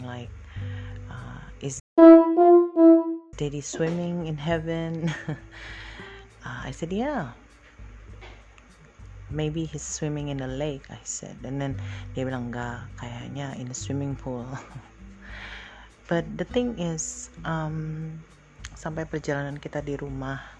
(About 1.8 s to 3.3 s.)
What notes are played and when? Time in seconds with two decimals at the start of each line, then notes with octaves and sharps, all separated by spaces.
1.98 E4
2.37 F4
2.77 E4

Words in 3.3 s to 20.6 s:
daddy swimming in heaven? Uh, I said yeah. Maybe he's swimming in a lake I said. And then dia bilang enggak kayaknya in a swimming pool. But the thing is um, sampai perjalanan kita di rumah